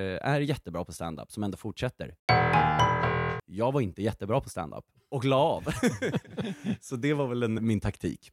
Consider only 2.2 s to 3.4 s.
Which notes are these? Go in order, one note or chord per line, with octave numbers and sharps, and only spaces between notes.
E1 F#5
D#2 G#5
E1 B5
E1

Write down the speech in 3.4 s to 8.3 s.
Jag var inte jättebra på stand-up och la av. Så det var väl en, min taktik.